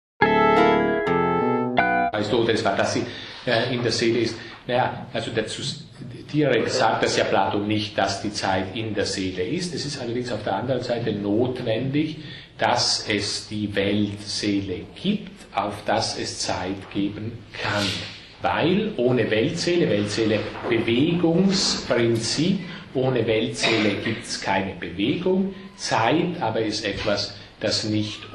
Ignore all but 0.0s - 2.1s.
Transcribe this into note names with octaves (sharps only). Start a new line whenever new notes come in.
D1 G#4 A4 E5
A#3 E4
F2 C3 A4
B2
B1 B3 F5 G5 F#6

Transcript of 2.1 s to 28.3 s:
Aristoteles war, dass sie äh, in der Seele ist. Naja, also der, direkt sagt das ja Plato nicht, dass die Zeit in der Seele ist. Es ist allerdings auf der anderen Seite notwendig, dass es die Weltseele gibt, auf das es Zeit geben kann. Weil ohne Weltseele, Weltseele Bewegungsprinzip, ohne Weltseele gibt es keine Bewegung. Zeit aber ist etwas, das nicht